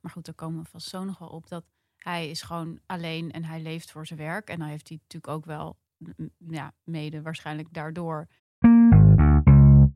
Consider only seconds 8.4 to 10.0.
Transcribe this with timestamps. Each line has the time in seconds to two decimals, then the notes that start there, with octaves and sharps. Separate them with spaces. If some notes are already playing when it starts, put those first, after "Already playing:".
8.64 A#3
8.91 G#1
9.18 D2
9.47 C#2